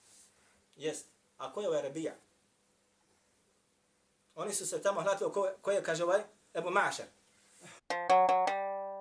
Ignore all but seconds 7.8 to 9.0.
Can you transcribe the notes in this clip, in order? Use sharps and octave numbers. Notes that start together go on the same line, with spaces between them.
F3
F#3
F#3
G3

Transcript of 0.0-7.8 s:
Jest. A ko je ovaj rabija? Oni su se tamo hlatili, ko, ko je, kaže ovaj, Ebu Mašar.